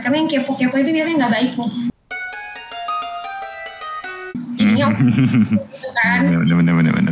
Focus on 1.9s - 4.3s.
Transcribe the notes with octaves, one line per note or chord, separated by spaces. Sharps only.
F#5
G#5
A#5
F5
D#6
F5
G5
E5
F#5
D#5
F#4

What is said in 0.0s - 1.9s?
Karena yang kepo-kepo itu biasanya nggak baik nih.